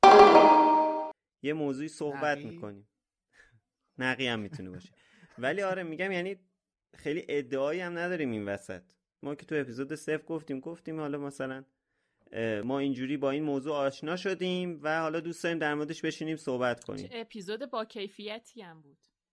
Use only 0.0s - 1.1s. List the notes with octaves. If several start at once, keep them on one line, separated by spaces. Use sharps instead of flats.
G4
G#3
G4
E3
D#4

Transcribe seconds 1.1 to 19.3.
یه موضوعی صحبت نقی؟ می‌کنیم. نقی هم می‌تونه باشه. ولی آره میگم یعنی خیلی ادعایی هم نداریم این وسط. ما که تو اپیزود صفر گفتیم گفتیم حالا مثلا ما اینجوری با این موضوع آشنا شدیم و حالا دوست داریم در موردش بشینیم صحبت کنیم. اپیزود با کیفیتی هم بود؟